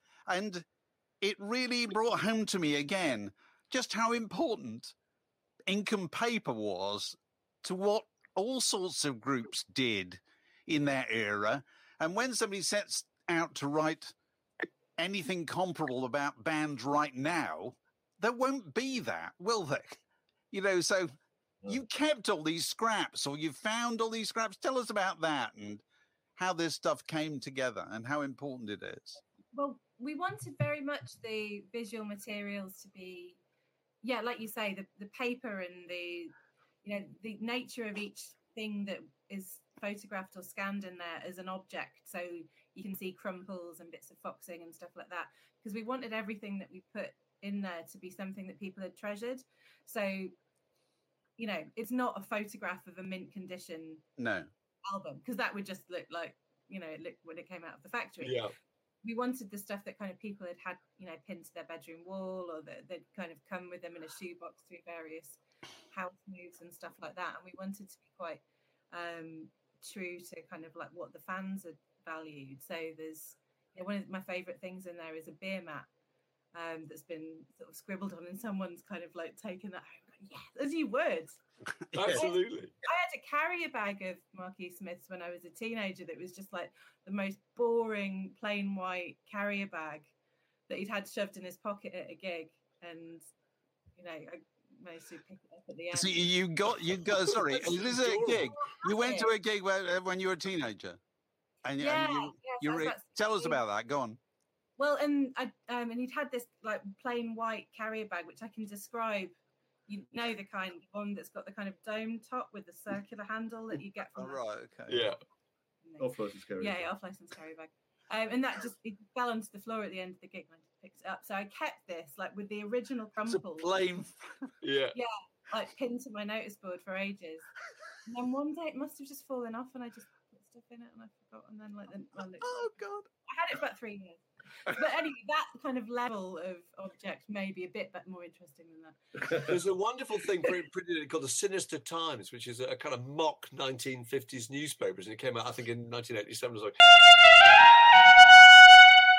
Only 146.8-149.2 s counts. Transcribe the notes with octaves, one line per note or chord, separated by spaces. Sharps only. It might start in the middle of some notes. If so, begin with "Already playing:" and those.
Already playing: F5
E5
F5
G5
G#5
A#5
F#5
F#5
F#5
F#5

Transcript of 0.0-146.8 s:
and it really brought home to me again just how important ink and paper was to what all sorts of groups did in that era. And when somebody sets out to write anything comparable about bands right now, there won't be that, will there? You know, so you kept all these scraps or you found all these scraps. Tell us about that and how this stuff came together and how important it is. well we wanted very much the visual materials to be yeah like you say the, the paper and the you know the nature of each thing that is photographed or scanned in there as an object so you can see crumples and bits of foxing and stuff like that because we wanted everything that we put in there to be something that people had treasured so you know it's not a photograph of a mint condition No. album because that would just look like you know it looked when it came out of the factory Yeah. we wanted the stuff that kind of people had had, you know, pinned to their bedroom wall or that they'd kind of come with them in a shoebox through various house moves and stuff like that. And we wanted to be quite um, true to kind of like what the fans had valued. So there's you know, one of my favorite things in there is a beer mat um, that's been sort of scribbled on and someone's kind of like taken that home. Yes, as you would. Absolutely. I had to carry a bag of Marquis Smiths when I was a teenager that was just like the most boring, plain white carrier bag that he'd had shoved in his pocket at a gig. And, you know, I managed to pick it up at the end. So you got, you got, sorry, this is a gig. You went to a gig where, uh, when you were a teenager. And, you- Yeah, and you, yes, you I was re- tell us about that. Go on. Well, and I um, and he'd had this like plain white carrier bag, which I can describe. You know the kind, one that's got the kind of dome top with the circular handle that you get from. All the- right. Okay. Yeah. Off license carrier. Yeah, yeah, off license carry bag. Um, and that just it fell onto the floor at the end of the gig and I just picked it up. So I kept this like with the original It's crumple plain. Yeah. Yeah. Like pinned to my notice board for ages. And then one day it must have just fallen off and I just put stuff in it, and I forgot. And then like, then, well, Oh God. I had it for about three years. But anyway, that kind of level of object may be a bit bit more interesting than that. There's a wonderful thing printed called the Sinister Times, which is a kind of mock 1950s newspapers, and it came out, I think, in 1987 or so.